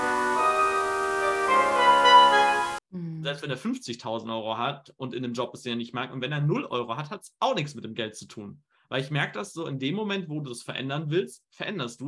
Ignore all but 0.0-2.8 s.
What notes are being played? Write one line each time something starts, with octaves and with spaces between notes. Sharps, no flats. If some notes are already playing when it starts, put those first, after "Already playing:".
Already playing: B3 D4 F#4
A#3 D#4 G4 D#5 D#6
D5 D6
G#3 C#4 F4 C5 C6
B4 B5
B4 B5
G#4 G#5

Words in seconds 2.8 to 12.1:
Mhm. Selbst wenn er 50.000 Euro hat und in einem Job ist, den er nicht mag, und wenn er 0 Euro hat, hat es auch nichts mit dem Geld zu tun. Weil ich merke das so, in dem Moment, wo du es verändern willst, veränderst du